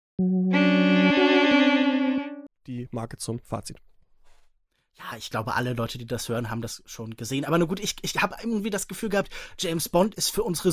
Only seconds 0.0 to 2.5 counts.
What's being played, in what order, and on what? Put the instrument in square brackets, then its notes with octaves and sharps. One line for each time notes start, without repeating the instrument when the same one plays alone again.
[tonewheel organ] F#3
[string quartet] C#4 D4
[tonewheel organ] F#4
C4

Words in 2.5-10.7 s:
die Marke zum Fazit. Ja, ich glaube, alle Leute, die das hören, haben das schon gesehen. Aber nur gut, ich, ich habe irgendwie das Gefühl gehabt, James Bond ist für unsere